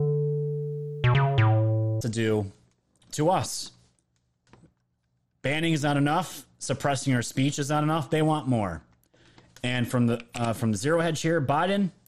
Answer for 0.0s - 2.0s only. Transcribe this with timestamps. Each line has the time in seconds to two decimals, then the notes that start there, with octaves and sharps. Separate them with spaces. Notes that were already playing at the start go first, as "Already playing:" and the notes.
Already playing: D3
1.04 B2
1.15 C#3
1.38 A2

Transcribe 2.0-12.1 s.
to do to us. Banning is not enough. Suppressing our speech is not enough. They want more. And from the uh, from the zero hedge here, Biden,